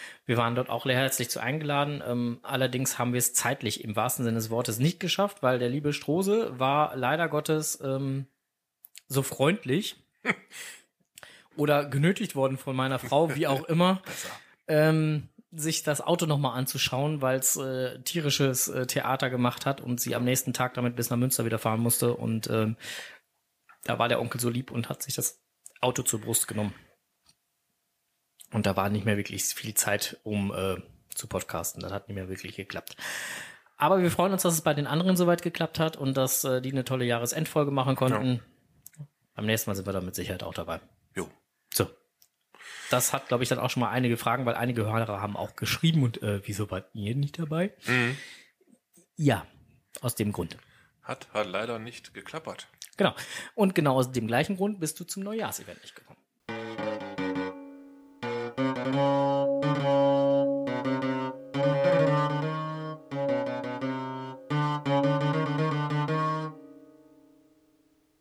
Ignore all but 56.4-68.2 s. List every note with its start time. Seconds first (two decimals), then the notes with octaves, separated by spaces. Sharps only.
56.49 A2
56.78 G2
56.83 G#2
57.00 G2
57.18 F#2
57.35 F#2
58.23 A#2
58.58 C3
58.76 B2
58.85 C3
58.93 C#3
59.62 D3
59.75 D3
59.80 C#3
60.67 B2
60.85 C3
61.02 C3
61.54 C#3
61.63 D3
61.72 C#3
61.84 F3
61.92 E3
61.99 D#3
62.07 D3
62.30 D3
62.42 D#3
63.11 C#3
63.29 B2
63.46 B2
63.64 B2
63.81 C3
64.50 D3
64.86 C#3
65.03 D3
65.21 D3
65.33 D#3
65.46 D3
65.58 D#3
65.71 D3
65.90 D3
66.08 D#3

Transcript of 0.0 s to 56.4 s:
Wir waren dort auch herzlich zu eingeladen. Ähm, allerdings haben wir es zeitlich im wahrsten Sinne des Wortes nicht geschafft, weil der liebe Strose war leider Gottes ähm, so freundlich oder genötigt worden von meiner Frau, wie auch immer, ähm, sich das Auto nochmal anzuschauen, weil es äh, tierisches äh, Theater gemacht hat und sie am nächsten Tag damit bis nach Münster wieder fahren musste. Und ähm, da war der Onkel so lieb und hat sich das Auto zur Brust genommen. Und da war nicht mehr wirklich viel Zeit, um äh, zu podcasten. Das hat nicht mehr wirklich geklappt. Aber wir freuen uns, dass es bei den anderen soweit geklappt hat und dass äh, die eine tolle Jahresendfolge machen konnten. Beim nächsten Mal sind wir da mit Sicherheit auch dabei. So. Das hat, glaube ich, dann auch schon mal einige Fragen, weil einige Hörer haben auch geschrieben und äh, wieso wart ihr nicht dabei? Ja, aus dem Grund. Hat, hat leider nicht geklappert. Genau. Und genau aus dem gleichen Grund bist du zum Neujahrsevent nicht gekommen.